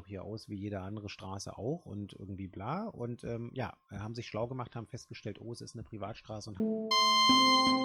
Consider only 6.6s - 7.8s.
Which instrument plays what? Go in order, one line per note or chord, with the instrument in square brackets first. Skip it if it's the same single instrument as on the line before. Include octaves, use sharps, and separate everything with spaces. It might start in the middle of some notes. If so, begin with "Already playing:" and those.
Already playing: [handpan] A3
[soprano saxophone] C6
[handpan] C4
C4